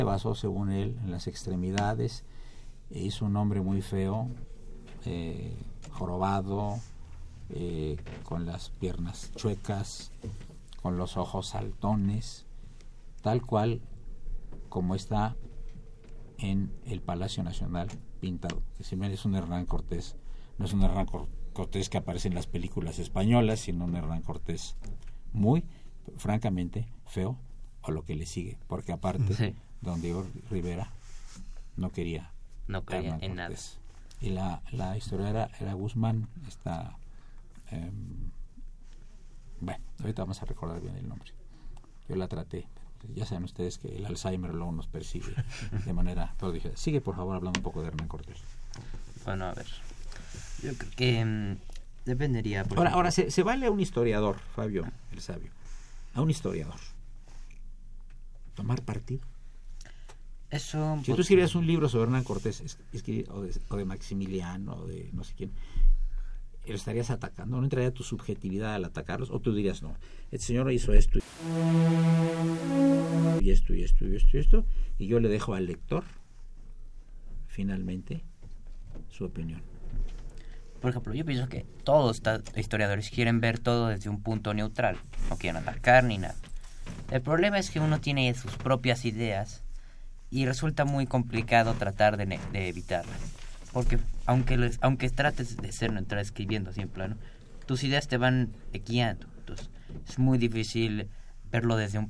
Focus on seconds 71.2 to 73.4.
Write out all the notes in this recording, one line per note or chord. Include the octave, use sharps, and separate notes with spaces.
E3
C#4
E3